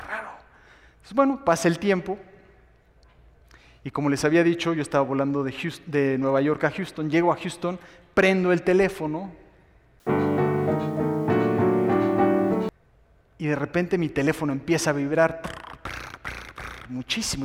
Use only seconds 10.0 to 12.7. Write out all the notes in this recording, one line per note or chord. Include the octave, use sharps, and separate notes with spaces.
G2 D3 A3 D4 F#4
G2 D3 A3 D4 F#4
D#3 A3 D#4
D#3 A3 D#4
A#2 F#3 A3 D4 F#4
A#2 F#3 A3 D4 F#4
A2 G3 D4 F#4
A2 G3 D4 F#4
F#3 A3